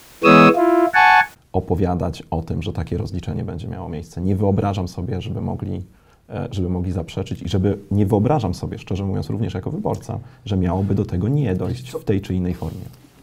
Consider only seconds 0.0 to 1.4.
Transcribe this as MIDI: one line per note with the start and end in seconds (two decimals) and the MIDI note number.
0.24 0.48 52
0.24 0.48 56
0.24 0.48 59
0.24 0.48 73
0.24 0.48 87
0.24 0.48 88
0.56 0.86 64
0.56 0.86 65
0.94 1.20 78
0.94 1.20 80
0.94 1.20 81
0.94 1.20 85